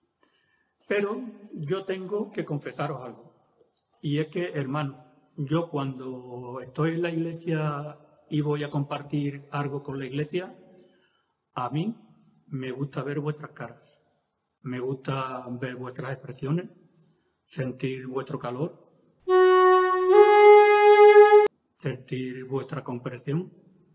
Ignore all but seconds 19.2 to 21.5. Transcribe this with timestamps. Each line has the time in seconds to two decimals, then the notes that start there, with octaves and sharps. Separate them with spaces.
19.27 F#4
20.08 F#4
20.13 G#4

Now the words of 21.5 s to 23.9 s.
sentir vuestra comprensión,